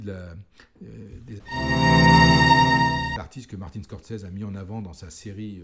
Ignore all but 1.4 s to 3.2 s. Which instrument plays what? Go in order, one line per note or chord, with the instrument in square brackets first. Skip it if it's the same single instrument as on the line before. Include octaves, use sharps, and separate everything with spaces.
[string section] D2 C3 E3 A#5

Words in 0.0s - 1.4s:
euh, des